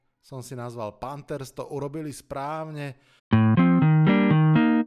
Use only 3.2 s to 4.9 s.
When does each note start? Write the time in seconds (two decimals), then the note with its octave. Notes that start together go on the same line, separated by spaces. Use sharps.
3.33 A2
3.57 F3 C4
3.82 D#3
4.07 G3 A#3 D4
4.30 D#3
4.55 A#3 D#4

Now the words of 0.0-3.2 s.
som si nazval Panthers, to urobili správne,